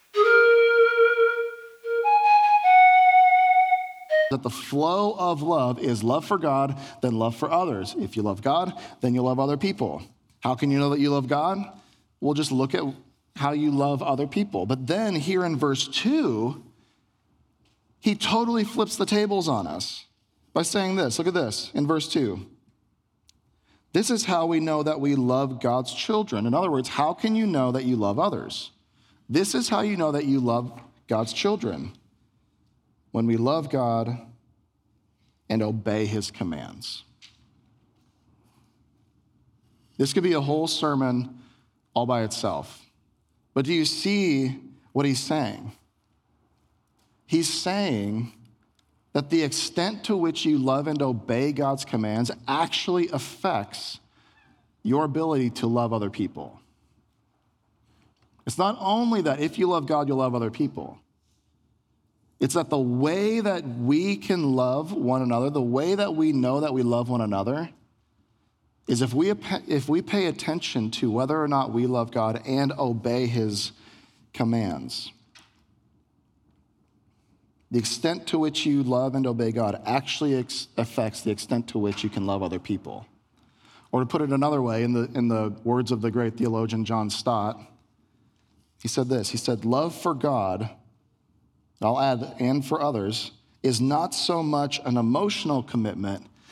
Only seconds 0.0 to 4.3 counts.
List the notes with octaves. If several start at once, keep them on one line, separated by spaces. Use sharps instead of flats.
G#4
A#4
A#4
G#5
G#5
G#5
F#5
D#5